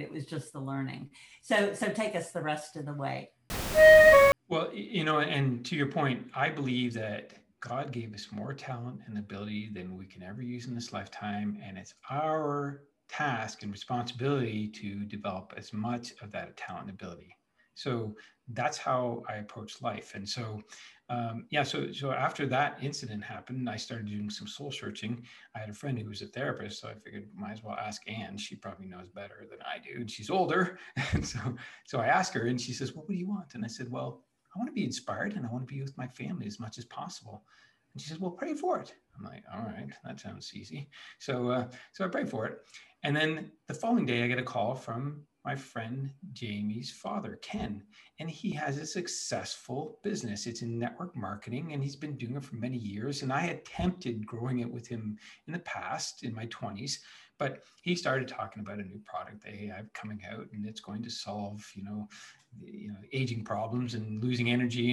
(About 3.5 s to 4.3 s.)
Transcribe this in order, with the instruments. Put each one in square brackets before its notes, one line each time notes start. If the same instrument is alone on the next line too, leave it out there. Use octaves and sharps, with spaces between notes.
[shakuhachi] D#5
C#5